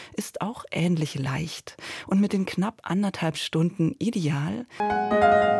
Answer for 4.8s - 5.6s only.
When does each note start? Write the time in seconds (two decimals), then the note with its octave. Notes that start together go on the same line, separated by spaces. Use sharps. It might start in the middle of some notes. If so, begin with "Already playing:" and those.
Already playing: G#3 G#5
4.90 F#5
5.11 G#3 D#5
5.22 F5
5.31 D#5
5.42 F5